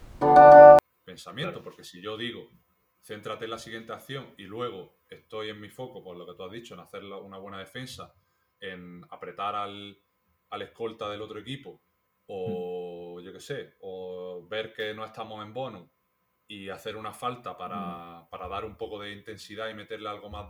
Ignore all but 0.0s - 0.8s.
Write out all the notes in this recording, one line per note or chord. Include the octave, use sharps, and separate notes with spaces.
D3 F3 B3 D4
D4
D4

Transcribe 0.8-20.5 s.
pensamiento. Claro. Porque si yo digo, céntrate en la siguiente acción y luego estoy en mi foco, por lo que tú has dicho, en hacer una buena defensa, en apretar al, al escolta del otro equipo, o yo qué sé, o ver que no estamos en bono y hacer una falta para, para, dar un poco de intensidad y meterle algo más